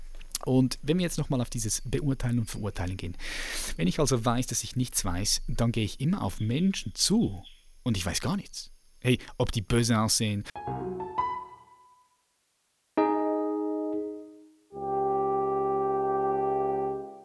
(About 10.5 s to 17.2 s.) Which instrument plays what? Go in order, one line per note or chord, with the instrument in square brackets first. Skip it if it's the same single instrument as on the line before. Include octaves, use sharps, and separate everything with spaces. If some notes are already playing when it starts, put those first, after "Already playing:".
[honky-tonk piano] G#5
C2
F#3
A5
B5
[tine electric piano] D#4 G#4 D#5
[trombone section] C#2 G4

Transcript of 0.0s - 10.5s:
Und wenn wir jetzt nochmal auf dieses Beurteilen und Verurteilen gehen. Wenn ich also weiß, dass ich nichts weiß, dann gehe ich immer auf Menschen zu und ich weiß gar nichts. Hey, ob die böse aussehen,